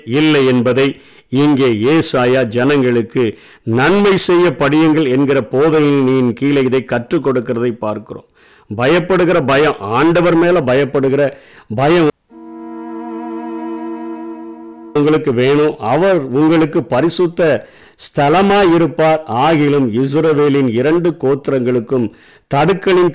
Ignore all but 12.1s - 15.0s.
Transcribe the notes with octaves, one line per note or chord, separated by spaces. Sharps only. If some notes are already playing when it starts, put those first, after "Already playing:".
A#3 E4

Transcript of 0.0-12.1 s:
இல்லை என்பதை இங்கே ஏசாயா ஜனங்களுக்கு நன்மை செய்ய படியுங்கள் என்கிற போதையின் கீழே இதை கற்றுக் கொடுக்கிறதை பார்க்கிறோம். பயப்படுகிற பயம் ஆண்டவர் மேல பயப்படுகிற பயம்